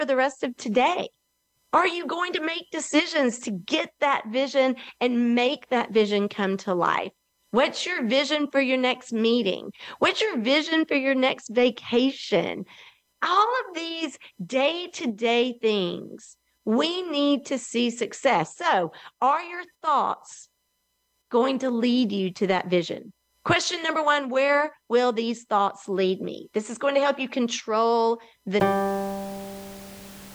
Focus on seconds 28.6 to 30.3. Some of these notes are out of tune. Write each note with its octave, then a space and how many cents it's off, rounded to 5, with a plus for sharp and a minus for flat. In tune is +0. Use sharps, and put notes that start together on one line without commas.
G3 +5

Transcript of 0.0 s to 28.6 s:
the rest of today? Are you going to make decisions to get that vision and make that vision come to life? What's your vision for your next meeting? What's your vision for your next vacation? All of these day to day things we need to see success. So, are your thoughts going to lead you to that vision? Question number one, where will these thoughts lead me? This is going to help you control the